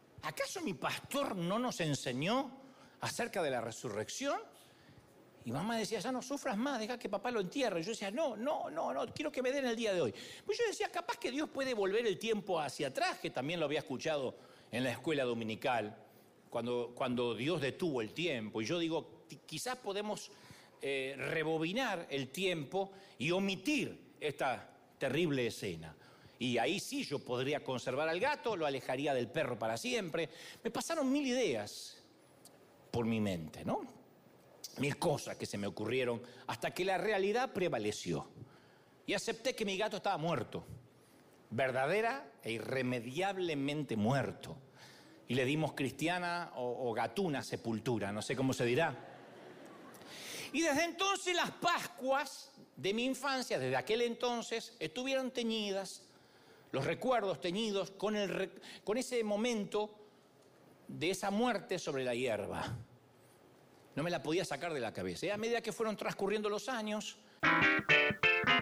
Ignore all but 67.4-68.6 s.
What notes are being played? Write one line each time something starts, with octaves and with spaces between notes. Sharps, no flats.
E3 C4 C#4 D#4
C#4 D#4 G4
D4 F#4 A4 B4 D5 D#5
F4 A4 C5
B3 C4 G#4 F5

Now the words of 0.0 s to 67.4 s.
¿Acaso mi pastor no nos enseñó acerca de la resurrección? Y mamá decía, ya no sufras más, deja que papá lo entierre. yo decía, no, no, no, no, quiero que me den el día de hoy. Pues yo decía, capaz que Dios puede volver el tiempo hacia atrás, que también lo había escuchado en la escuela dominical, cuando, Dios detuvo el tiempo. Y yo digo, quizás podemos eh, rebobinar el tiempo y omitir esta terrible escena. Y ahí sí yo podría conservar al gato, lo alejaría del perro para siempre. Me pasaron mil ideas por mi mente, ¿no? mil cosas que se me ocurrieron, hasta que la realidad prevaleció. Y acepté que mi gato estaba muerto, verdadera e irremediablemente muerto. Y le dimos cristiana o, gatuna sepultura, no sé cómo se dirá. Y desde entonces las Pascuas de mi infancia, desde aquel entonces, estuvieron teñidas, los recuerdos teñidos con, con ese momento de esa muerte sobre la hierba. No me la podía sacar de la cabeza. Y a medida que fueron transcurriendo los años,